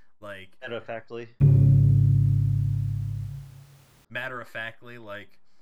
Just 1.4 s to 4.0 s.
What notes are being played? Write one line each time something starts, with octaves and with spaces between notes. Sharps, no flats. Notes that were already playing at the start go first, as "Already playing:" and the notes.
G#1 C#3